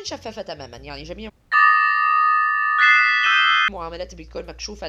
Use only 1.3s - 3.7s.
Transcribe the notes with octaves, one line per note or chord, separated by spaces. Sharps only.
D6 D#6 A6 A#6
F#6 A6 B6 C7 E7
E6 G6 D#7 E7 G7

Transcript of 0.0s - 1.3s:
شفافة تماما يعني جميع